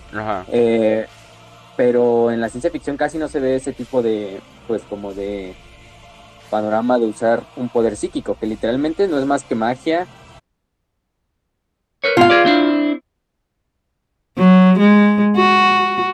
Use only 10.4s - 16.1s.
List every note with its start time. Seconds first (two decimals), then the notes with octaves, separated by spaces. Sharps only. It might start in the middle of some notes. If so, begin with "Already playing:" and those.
12.04 A#4 B4 C#5
12.17 G#2 B2 F4 F5
12.30 G#4 B4 D5
12.45 C4 D4 E4
14.38 F#3
14.79 G#3
15.36 F#4